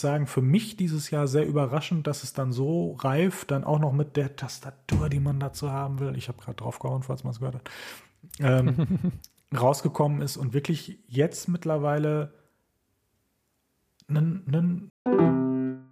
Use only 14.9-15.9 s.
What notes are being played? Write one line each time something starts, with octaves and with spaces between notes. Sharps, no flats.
B3
G3
E3
C3